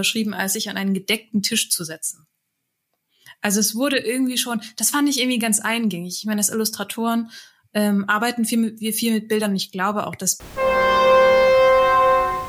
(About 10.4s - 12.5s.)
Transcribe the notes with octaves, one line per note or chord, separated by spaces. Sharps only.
G3 A#3 F#4 C5
C4 F#4